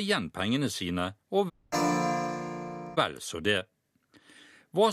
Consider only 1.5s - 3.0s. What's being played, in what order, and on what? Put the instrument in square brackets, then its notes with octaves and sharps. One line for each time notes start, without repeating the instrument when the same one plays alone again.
[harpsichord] D3 F3 A#3 D4 A#4 B4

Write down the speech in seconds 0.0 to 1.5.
igjen pengene sine, og